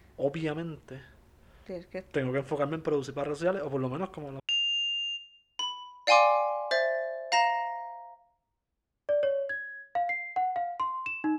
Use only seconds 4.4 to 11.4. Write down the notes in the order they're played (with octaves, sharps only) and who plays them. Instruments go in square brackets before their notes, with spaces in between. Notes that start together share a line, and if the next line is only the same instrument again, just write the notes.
[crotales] F7
[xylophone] B5
D5 F5 G5 G#5 C6 D6
C5 E5 A6
F5 A#5 A#6 E7
[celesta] D5
C#5
G#6
F5
C7
F#5
F5
C6
E7
D#4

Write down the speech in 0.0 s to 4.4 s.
obviamente que, tengo que enfocarme en producir para redes sociales, o por lo menos como lo